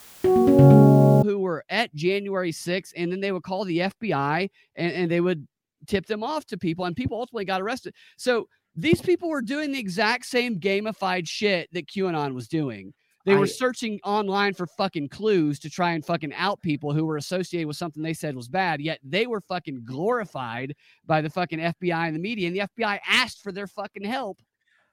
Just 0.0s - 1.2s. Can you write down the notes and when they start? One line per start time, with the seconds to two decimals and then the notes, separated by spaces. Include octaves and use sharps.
0.24 F#4
0.36 A#3
0.47 C#4
0.59 C#3
0.70 G#3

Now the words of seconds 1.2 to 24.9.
who were at January 6th. And then they would call the FBI and, and they would tip them off to people, and people ultimately got arrested. So these people were doing the exact same gamified shit that QAnon was doing. They were I- searching online for fucking clues to try and fucking out people who were associated with something they said was bad, yet they were fucking glorified by the fucking FBI and the media, and the FBI asked for their fucking help.